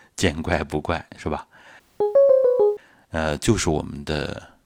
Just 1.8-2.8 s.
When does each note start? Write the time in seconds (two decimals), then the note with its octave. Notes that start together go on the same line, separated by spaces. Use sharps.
2.00 G#4
2.15 C#5
2.29 C5
2.44 B4
2.59 G#4